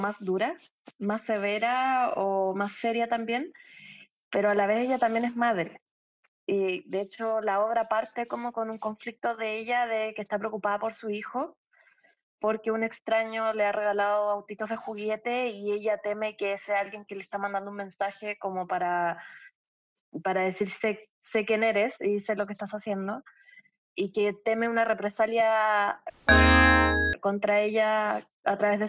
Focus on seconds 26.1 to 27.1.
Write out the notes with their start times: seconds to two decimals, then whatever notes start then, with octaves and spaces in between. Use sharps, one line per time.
26.29 D#2 A#3 C4 D#4 G#4 G#6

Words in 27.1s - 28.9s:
contra ella a través de